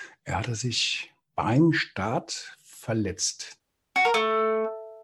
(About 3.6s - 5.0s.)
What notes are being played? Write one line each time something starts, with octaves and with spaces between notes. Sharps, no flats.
F#4
A#4
A3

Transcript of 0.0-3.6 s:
er hatte sich beim Start verletzt.